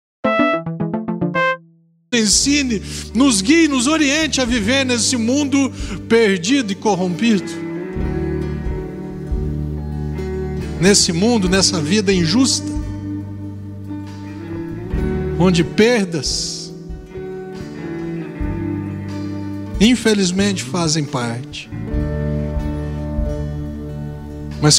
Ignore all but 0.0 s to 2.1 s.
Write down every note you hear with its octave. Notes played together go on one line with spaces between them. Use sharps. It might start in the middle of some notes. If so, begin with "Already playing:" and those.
A3 C4 E5
B3 D4
E3
E3
E3 G#3
F3 A3
F3 A3
D3 F3
E3 C5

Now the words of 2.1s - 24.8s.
ensine, nos guie, nos oriente a viver nesse mundo perdido e corrompido. Nesse mundo, nessa vida injusta, onde perdas, infelizmente, fazem parte. Mas